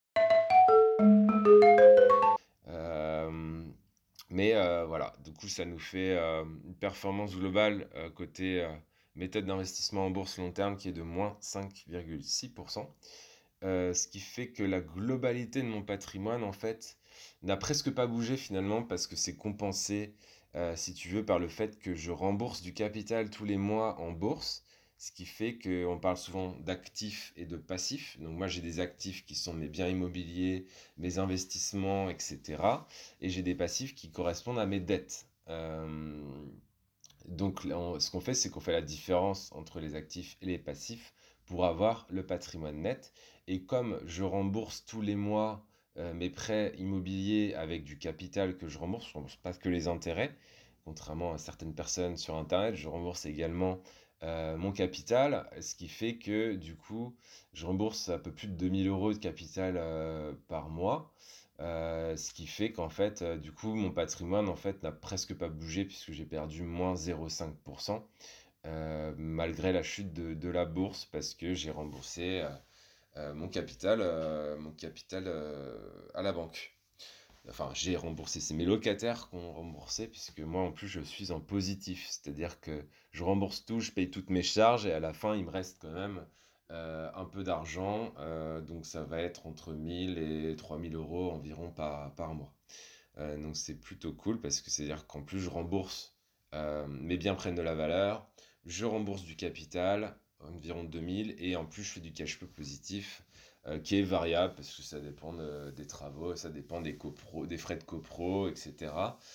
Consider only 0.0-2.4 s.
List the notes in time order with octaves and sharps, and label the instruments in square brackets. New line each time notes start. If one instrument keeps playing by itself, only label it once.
[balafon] E5
E5
F#5
A4
G#3
A3
G#4
F5
C5
B4
C#6
A5